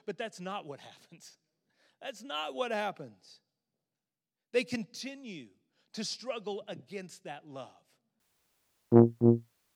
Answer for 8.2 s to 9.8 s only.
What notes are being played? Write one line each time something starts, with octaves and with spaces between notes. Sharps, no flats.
A#2
A#2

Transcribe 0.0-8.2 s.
But that's not what happens. That's not what happens. They continue to struggle against that love.